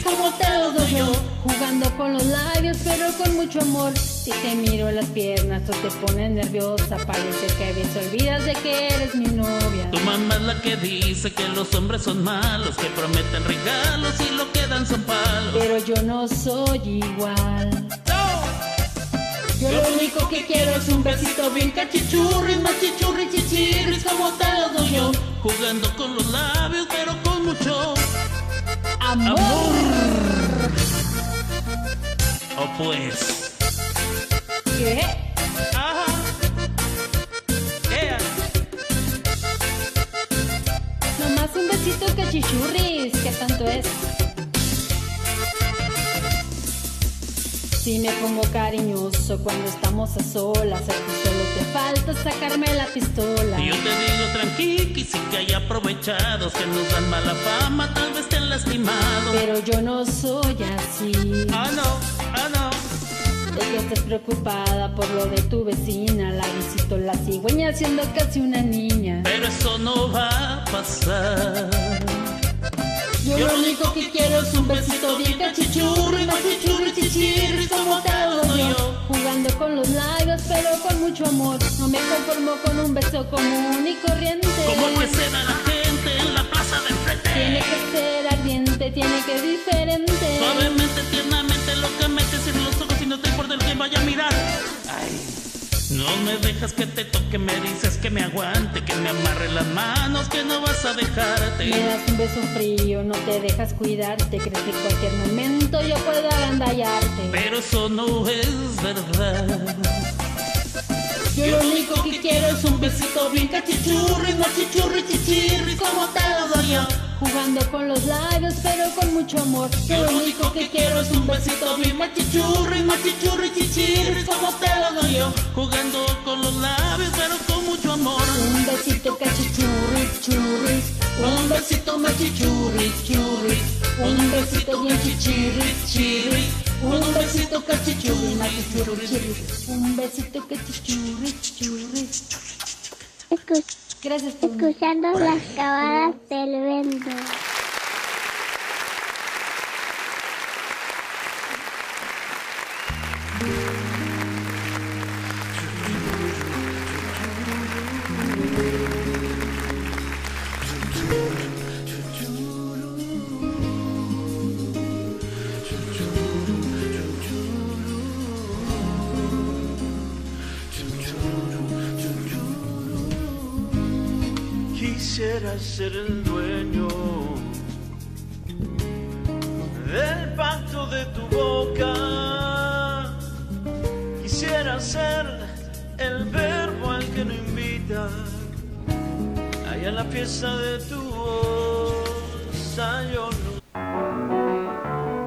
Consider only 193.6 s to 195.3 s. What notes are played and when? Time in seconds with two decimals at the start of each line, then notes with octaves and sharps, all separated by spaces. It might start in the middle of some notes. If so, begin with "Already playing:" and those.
193.75 F#2
193.93 F#3 A3 D4
194.10 B2
194.29 F#3 B3 F#4
194.47 F#3
194.65 A3 D4 A4 D5
194.84 D2
195.02 D3 B3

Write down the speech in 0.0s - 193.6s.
como te lo doy yo. Jugando con los labios, pero con mucho amor. Si te miro las piernas o te pones nerviosa, parece que bien se olvidas de que eres mi novia. Tu mamá es la que dice que los hombres son malos, que prometen regalos y lo que dan son palos. Pero yo no soy igual. Lo único que quiero es un besito bien cachichurris, machichurri, chichirris, como te lo doy yo. Jugando con los labios, pero con mucho amor. O pues. ¿Qué? Ajá. Yeah. Nomás un besito cachichurris, ¿qué tanto es? Si me pongo cariñoso cuando estamos a solas, a ti solo te falta sacarme la pistola. Y yo te digo tranqui, sí que hay aprovechados que nos dan mala fama, tal vez te han lastimado. Pero yo no soy así. Ah, no, ah, no. De que estés preocupada por lo de tu vecina, la visito la cigüeña siendo casi una niña. Pero eso no va a pasar. Yo lo único que quiero es un besito bien cachichurri, machichurri, chichirri, como te yo. Jugando con los labios, pero con mucho amor. No me conformo con un beso común y corriente. Como pues a la gente en la plaza de enfrente. Tiene que ser ardiente, tiene que diferente. Suavemente, tiernamente, lo que metes en los ojos y no te importa el que vaya a mirar. Ay. No me dejas que te toque, me dices que me aguante, que me amarre las manos, que no vas a dejarte. Me das un beso frío, no te dejas cuidarte, crees que en cualquier momento yo puedo agandallarte. Pero eso no es verdad. Yo lo único que quiero es un besito bien cachichurri, machichurri, chichirri, como te lo doy yo. Jugando con los labios, pero con mucho amor. Yo lo único que quiero es un besito bien machichurri, machichurri, chichirri, como te lo doy yo. Jugando con los labios, pero con mucho amor. Un besito cachichurri, churri. Un besito machichurri, churri. Un besito bien chichirri, chirri. Un besito cachichurri, machichurri, chirri. Un besito cachichurri, churri. Gracias Escuchando las cabadas del vento. Quisiera ser el dueño del pacto de tu boca. Quisiera ser el verbo al que no invita allá en la fiesta de tu osa. Yo no